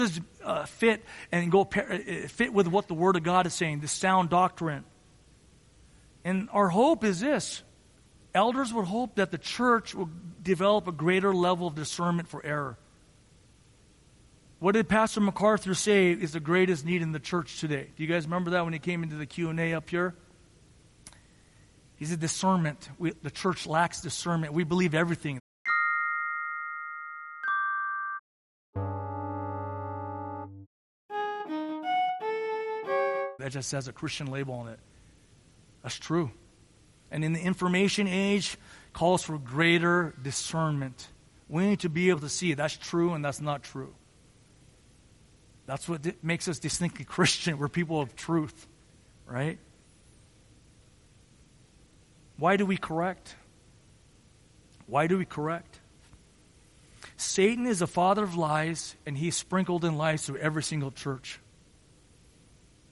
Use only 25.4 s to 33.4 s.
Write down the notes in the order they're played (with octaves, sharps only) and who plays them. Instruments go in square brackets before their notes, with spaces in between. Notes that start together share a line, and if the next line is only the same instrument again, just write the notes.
[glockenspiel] D#6 F6 A#6 C7
D6 G6
[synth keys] G2 [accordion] C#4 D4 G#4
[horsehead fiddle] G#4
D#4
F#5
A4
G4 C#5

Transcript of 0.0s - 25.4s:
this uh, fit and go uh, uh, fit with what the Word of God is saying? The sound doctrine. And our hope is this: elders would hope that the church will develop a greater level of discernment for error. What did Pastor MacArthur say is the greatest need in the church today? Do you guys remember that when he came into the Q and A up here? He said discernment. We, the church lacks discernment. We believe everything